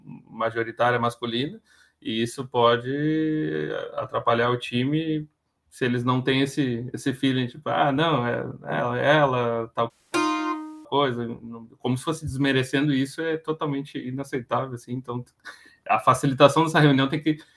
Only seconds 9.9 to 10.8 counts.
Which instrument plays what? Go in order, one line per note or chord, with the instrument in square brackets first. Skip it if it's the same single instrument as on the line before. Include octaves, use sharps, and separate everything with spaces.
[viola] D#4 [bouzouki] F4